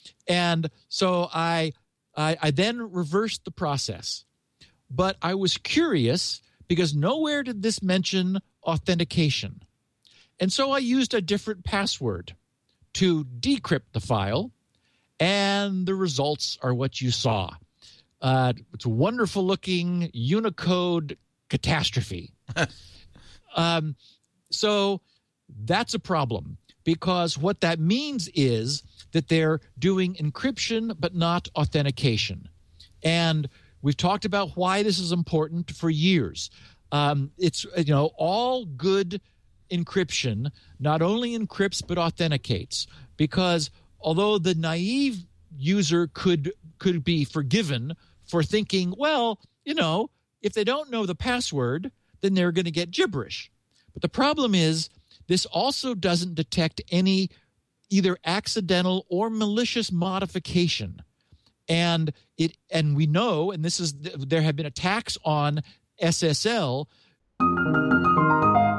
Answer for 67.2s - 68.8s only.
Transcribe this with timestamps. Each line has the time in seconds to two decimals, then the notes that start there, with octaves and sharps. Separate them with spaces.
67.40 F2 D#6
67.57 F6
67.65 C3 D#3
67.74 F6
67.91 F2 F6
68.04 D#6
68.16 D#3 C6
68.30 A#5
68.42 G#2 D#6
68.55 F5